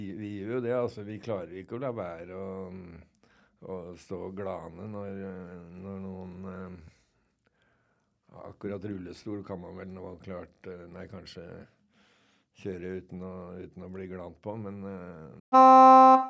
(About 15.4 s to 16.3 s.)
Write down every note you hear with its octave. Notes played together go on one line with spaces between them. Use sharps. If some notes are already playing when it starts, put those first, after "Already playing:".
C4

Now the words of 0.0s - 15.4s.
vi, gjør jo det. altså Vi klarer ikke å la være å, å stå glane når, når noen eh, Akkurat rullestol kan man vel nå klart eh, Nei, kanskje kjøre uten å, uten å bli glant på, men, eh,